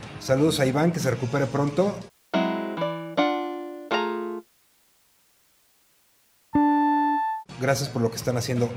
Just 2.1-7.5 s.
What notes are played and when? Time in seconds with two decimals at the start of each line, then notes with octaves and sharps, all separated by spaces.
2.34 F#3 G#3 C4 E4
2.77 E3 D5
3.17 D4 F4 F#5
3.91 A3 F4 G#4 C5 A#5
6.55 D4 A5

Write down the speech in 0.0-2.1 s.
Saludos a Iván, que se recupere pronto.